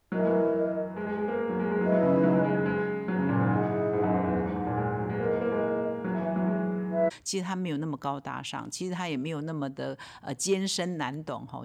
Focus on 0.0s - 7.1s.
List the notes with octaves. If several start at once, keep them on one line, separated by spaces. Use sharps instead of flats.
F#3 E4 A#4 D#5
E3
F#3
G#3
G#3
G#3
A#3
F#3
G#3
G#3
F#3 E4 B4 D#5
F#3
C#3
D#3
F#3
G#3
G#3
G#3
G#3
F#3
C#3
A#2
G#2
E4 G#4 D#5 F#5
G#2
F#2
G#2
E2
G#2
G#2
A#2
G#3
F#3
G#3
A#3 E4 A#4 D#5
A#3
G#3
F#3
E3
E3
F#3
G#3
E4 B4 E5